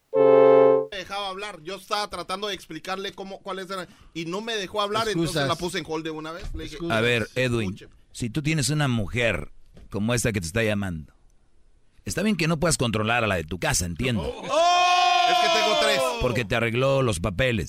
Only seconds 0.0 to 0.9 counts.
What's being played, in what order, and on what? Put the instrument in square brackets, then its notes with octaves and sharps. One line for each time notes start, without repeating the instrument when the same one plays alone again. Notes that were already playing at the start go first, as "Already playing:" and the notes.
[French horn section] C#3 G4 A4 C5